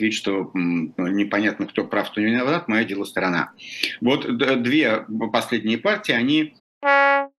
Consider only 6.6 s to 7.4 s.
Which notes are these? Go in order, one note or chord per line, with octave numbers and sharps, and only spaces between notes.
C#4